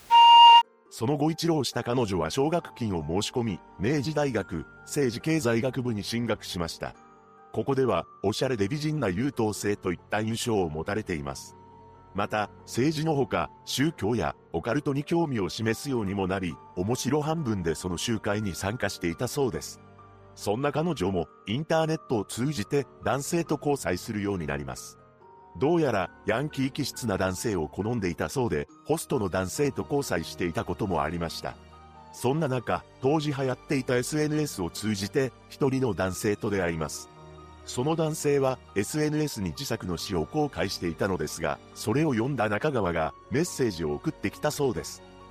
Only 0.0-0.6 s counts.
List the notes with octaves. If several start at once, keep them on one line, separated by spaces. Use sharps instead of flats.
A#5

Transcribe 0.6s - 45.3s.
その後一浪した彼女は奨学金を申し込み、明治大学政治経済学部に進学しました。ここでは、おしゃれで美人な優等生といった印象を持たれています。また、政治のほか、宗教やオカルトに興味を示すようにもなり、面白半分でその集会に参加していたそうです。そんな彼女も、インターネットを通じて男性と交際するようになります。どうやらヤンキー気質な男性を好んでいたそうで、ホストの男性と交際していたこともありました。そんな中、当時流行っていた SNS を通じて一人の男性と出会います。その男性は SNS に自作の詩を公開していたのですが、それを読んだ中川がメッセージを送ってきたそうです。